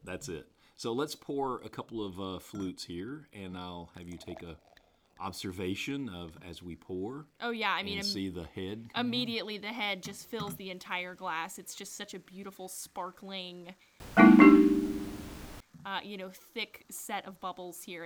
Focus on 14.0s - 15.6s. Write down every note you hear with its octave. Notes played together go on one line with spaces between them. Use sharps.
G3 A3 B3 D#4 E4
D4 D#4 G4